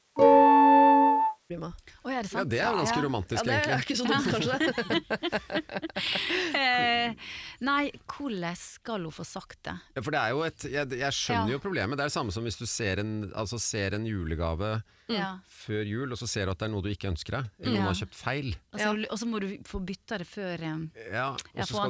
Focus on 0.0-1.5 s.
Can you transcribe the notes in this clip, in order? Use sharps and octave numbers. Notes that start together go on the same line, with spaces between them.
C#4 A#4 C#5 A5